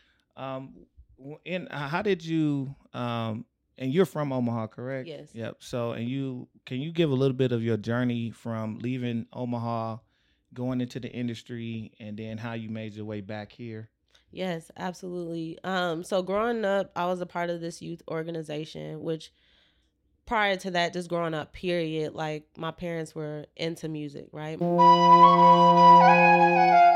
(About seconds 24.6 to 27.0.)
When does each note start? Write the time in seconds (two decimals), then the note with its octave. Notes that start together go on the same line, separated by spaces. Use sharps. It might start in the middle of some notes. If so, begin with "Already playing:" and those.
Already playing: F3
24.79 B5
25.11 B5
25.24 C#6
25.37 B5
25.75 B5
26.01 F#5
26.08 G#5
26.40 G#5
26.56 F#5
26.72 F5